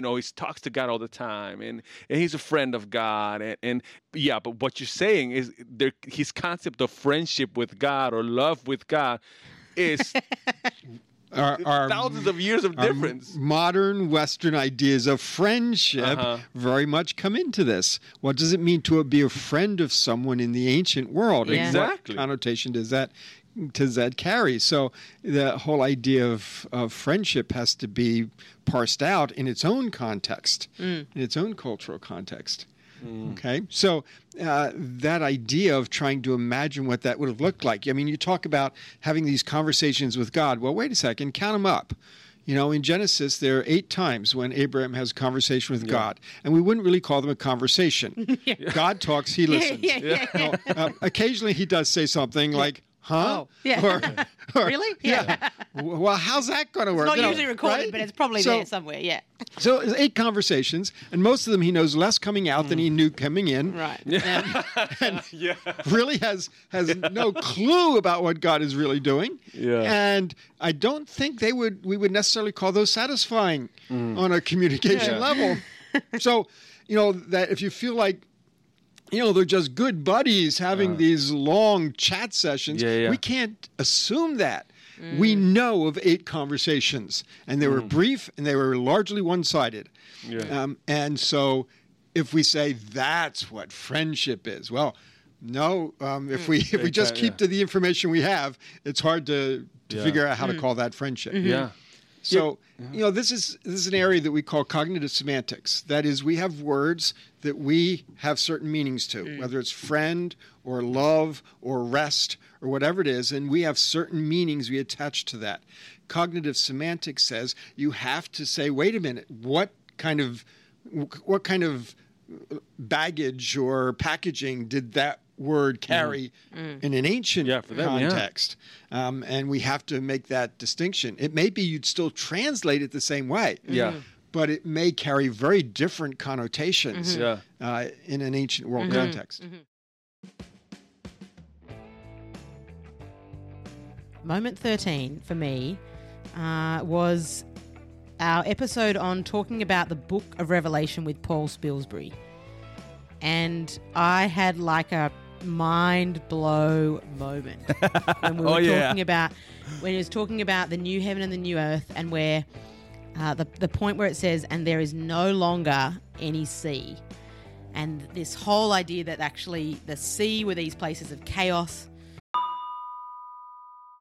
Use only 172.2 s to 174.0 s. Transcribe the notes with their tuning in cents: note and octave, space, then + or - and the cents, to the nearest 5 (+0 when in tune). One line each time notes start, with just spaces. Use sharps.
B5 +0 D#6 -25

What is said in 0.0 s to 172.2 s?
know, he talks to God all the time and, and he's a friend of God. And, and yeah, but what you're saying is there, his concept of friendship with God or love with God is Our, our- thousands of years of difference. modern Western ideas of friendship Uh-huh. very much come into this. What does it mean to be a friend of someone in the ancient world? Yeah. Exactly. What connotation does that does that carry? So the whole idea of, of friendship has to be parsed out in its own context, in its own cultural context. Okay, so uh, that idea of trying to imagine what that would have looked like. I mean, you talk about having these conversations with God. Well, wait a second, count them up. You know, in Genesis, there are eight times when Abraham has a conversation with God, and we wouldn't really call them a conversation. God talks, he listens. yeah, yeah, Now, uh, occasionally, he does say something like, "Huh?" Oh, yeah. Or, or- Really? Yeah. well, how's that going to work? It's not You know, usually recorded, right? but it's probably So- there somewhere. Yeah. so it's eight conversations, and most of them he knows less coming out than he mm. knew coming in. Right. yeah. Really has has no clue about what God is really doing. Yeah. And I don't think they would we would necessarily call those satisfying mm. on a communication Yeah. level. so, you know, that if you feel like you know, they're just good buddies having uh. these long chat sessions. Yeah, yeah. We can't assume that. Mm. We know of eight conversations, and they were mm. brief and they were largely one sided. Yeah. Um, and so, if we say that's what friendship is, well, no. Um, if mm. we if we just keep yeah. to the information we have, it's hard to, to Yeah. figure out how to call that friendship. Mm-hmm. Yeah. So, you know, this is this is an area that we call cognitive semantics. That is, we have words that we have certain meanings to, mm. whether it's friend or love or rest or whatever it is, and we have certain meanings we attach to that. Cognitive semantics says you have to say, wait a minute, what kind of what kind of baggage or packaging did that word carry in an ancient Yeah, for them, yeah. context? Um, and we have to make that distinction. It may be you'd still translate it the same way. Yeah. But it may carry very different connotations Yeah. uh, in an ancient world context. Moment 13 for me uh, was our episode on talking about the book of Revelation with Paul Spilsbury. And I had like a mind blow moment. When we were Oh, yeah. talking about when he was talking about the new heaven and the new earth and where uh, the, the point where it says and there is no longer any sea. And this whole idea that actually the sea were these places of chaos